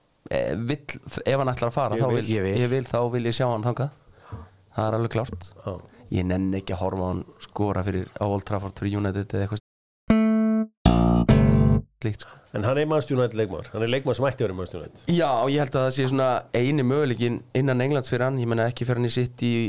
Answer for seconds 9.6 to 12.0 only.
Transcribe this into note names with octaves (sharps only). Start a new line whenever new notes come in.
A3
A#1
G1 C3 A3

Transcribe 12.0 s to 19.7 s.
slíkt sko. En hann er mannstjónætt leikmaður Hann er leikmaður sem ætti að vera mannstjónætt Já, og ég held að það sé svona eini möguleikin innan Englands fyrir hann Ég menna ekki fyrir hann í City,